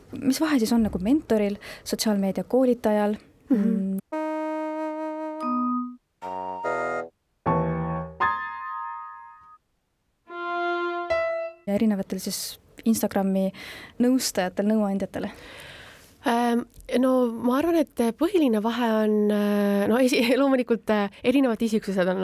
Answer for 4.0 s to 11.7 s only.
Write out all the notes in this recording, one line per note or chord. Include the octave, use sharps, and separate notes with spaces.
D#4
B3 D#6
F#2 A#5
E2 B2 D#5 F5
D#2 E3 A5 C#6
A#5 C6 D#6 G#6 A6
F4
E5